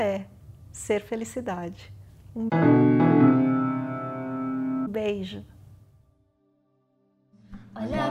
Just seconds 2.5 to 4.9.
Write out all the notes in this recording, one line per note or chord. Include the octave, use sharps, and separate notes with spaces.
E3
B2 D3
E3
D3
C3